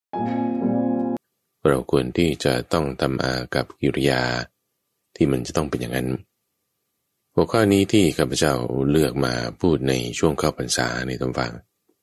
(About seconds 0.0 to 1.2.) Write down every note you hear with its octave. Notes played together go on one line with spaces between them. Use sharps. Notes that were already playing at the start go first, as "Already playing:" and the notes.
A#2 G3 C4 G#5
A#2 G3 C4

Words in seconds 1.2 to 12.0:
เราควรที่จะต้องทำอากับกิริยาที่มันจะต้องเป็นอย่างนั้นหัวข้อนี้ที่ข้าพเจ้าเลือกมาพูดในช่วงเข้าพรรษาในตำฟัง